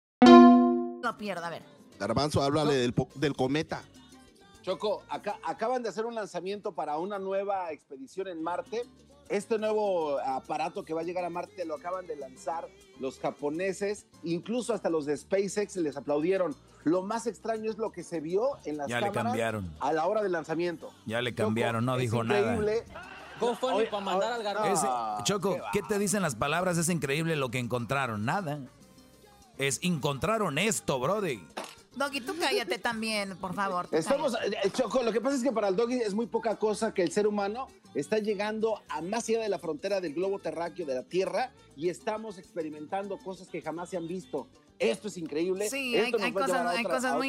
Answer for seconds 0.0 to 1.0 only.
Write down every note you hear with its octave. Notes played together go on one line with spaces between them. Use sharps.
B3 F4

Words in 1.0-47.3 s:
lo pierda? A ver. Garbanzo, háblale del, del cometa. Choco, acá, acaban de hacer un lanzamiento para una nueva expedición en Marte. Este nuevo aparato que va a llegar a Marte lo acaban de lanzar los japoneses, incluso hasta los de SpaceX les aplaudieron. Lo más extraño es lo que se vio en las Ya le cambiaron. a la hora del lanzamiento. Ya le cambiaron, no es dijo nada. GoFundMe para mandar al garbanzo. Ese- Choco, qué va. ¿qué te dicen las palabras? Es increíble lo que encontraron. Nada. Es encontraron esto, brody. Doggy, tú cállate también, por favor. Estamos, cállate. eh, Choco, lo que pasa es que para el doggy es muy poca cosa que el ser humano está llegando a más allá de la frontera del globo terráqueo de la Tierra y estamos experimentando cosas que jamás se han visto. Esto es increíble. Sí, hay, Esto cosas, hay cosas muy